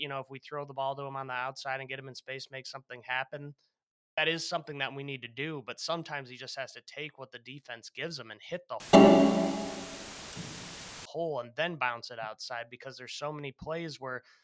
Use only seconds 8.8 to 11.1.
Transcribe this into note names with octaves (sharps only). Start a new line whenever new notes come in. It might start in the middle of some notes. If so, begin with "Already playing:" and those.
F#3 G#3 C#4 E4 G4 D5